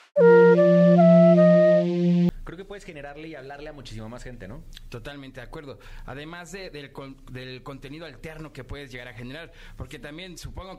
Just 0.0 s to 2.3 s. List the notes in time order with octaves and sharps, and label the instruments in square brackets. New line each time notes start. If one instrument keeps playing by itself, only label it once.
[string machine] F3 [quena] A#4 D5
[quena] D5
[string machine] F3 [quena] F5
[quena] E5
D#5